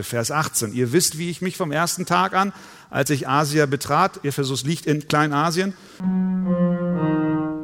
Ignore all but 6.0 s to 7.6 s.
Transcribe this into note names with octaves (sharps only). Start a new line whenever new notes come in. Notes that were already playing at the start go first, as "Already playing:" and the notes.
Already playing: F#3
F3
D#3